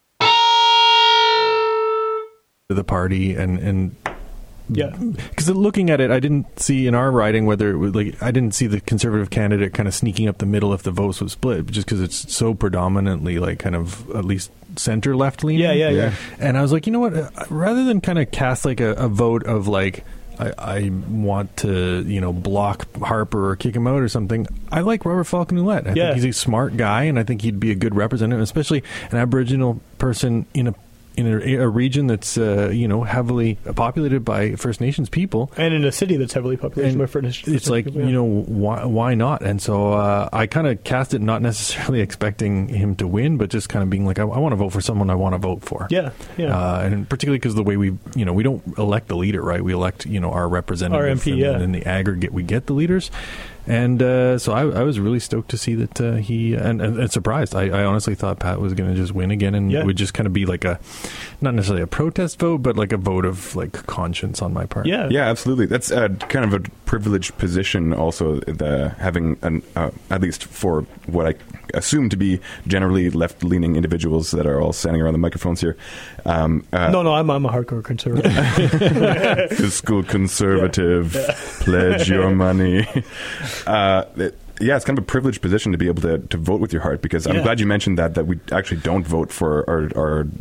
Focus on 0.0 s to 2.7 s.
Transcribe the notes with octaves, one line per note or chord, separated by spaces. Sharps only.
A4 A#5